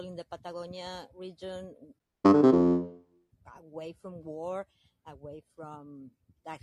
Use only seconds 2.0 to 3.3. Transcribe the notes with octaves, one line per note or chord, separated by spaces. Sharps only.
G2
D3
C3
F2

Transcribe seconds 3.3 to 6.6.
away from war away from that